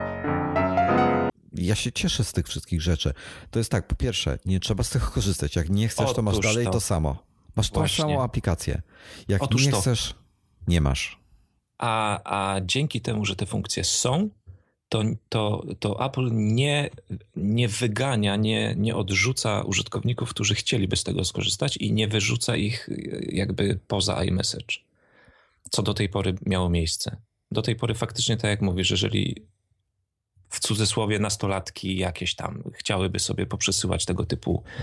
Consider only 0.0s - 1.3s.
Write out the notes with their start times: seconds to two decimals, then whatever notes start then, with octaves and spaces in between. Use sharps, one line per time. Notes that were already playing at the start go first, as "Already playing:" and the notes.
Already playing: F#1 D#5
0.24 F2 D3
0.56 F#2 E5
0.77 F5
0.88 C#3 F3 G#3 B3
0.98 F#5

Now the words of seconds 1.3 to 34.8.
Ja się cieszę z tych wszystkich rzeczy. To jest tak, po pierwsze, nie trzeba z tego korzystać. Jak nie chcesz, to masz dalej to, to samo. Masz tą Właśnie. samą aplikację. Jak Otóż nie to. chcesz, nie masz. A, a dzięki temu, że te funkcje są, to, to, to Apple nie, nie wygania, nie, nie odrzuca użytkowników, którzy chcieliby z tego skorzystać i nie wyrzuca ich jakby poza iMessage. Co do tej pory miało miejsce. Do tej pory faktycznie, tak jak mówisz, jeżeli w cudzysłowie nastolatki jakieś tam chciałyby sobie poprzesyłać tego typu